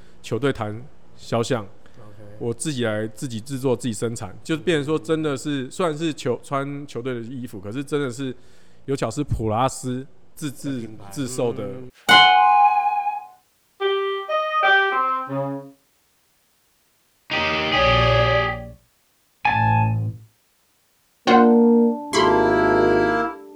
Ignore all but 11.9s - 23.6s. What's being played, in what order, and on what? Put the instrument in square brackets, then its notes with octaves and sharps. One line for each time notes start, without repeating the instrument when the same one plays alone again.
[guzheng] F#5 C6 [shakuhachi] G#5
[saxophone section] G4
D#5
G4
C4
C#3
[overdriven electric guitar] D#4 G4
[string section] A#1 C#5 D5 [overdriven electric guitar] G4 G#4
[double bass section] A1 [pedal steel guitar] G#5 A5
[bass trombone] A#3 [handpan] D4 [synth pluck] F4 C5 F#5
[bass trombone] G#1 [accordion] A#3 E4 [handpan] G4 A4 [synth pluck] B5 C6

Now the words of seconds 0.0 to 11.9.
球队谈肖像。我自己来自己制作、自己生产，就是变成说真的是虽然是球穿球队的衣服，可是真的是有巧思普拉斯自制自售的嗯。